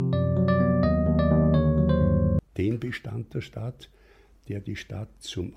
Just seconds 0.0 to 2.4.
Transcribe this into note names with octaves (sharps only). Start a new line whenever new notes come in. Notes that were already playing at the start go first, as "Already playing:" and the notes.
Already playing: C3 F3
F#2 D5
F#3
D5
B3
D#2 D#5
D#2
D5
D#2
D3 C#5
F#3
C5
G2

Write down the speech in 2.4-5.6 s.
den Bestand der Stadt, der die Stadt zum